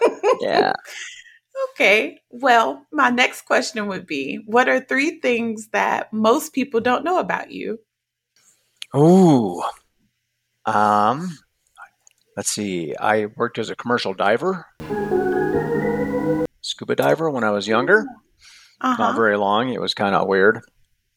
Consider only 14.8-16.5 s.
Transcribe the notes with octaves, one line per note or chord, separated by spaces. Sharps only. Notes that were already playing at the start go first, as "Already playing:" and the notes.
Already playing: D#2
G#3 G#4
G#4
C#4 F#4
D#3 G#4
D#2 A#4
G#3
B4
C#4
B4
D#3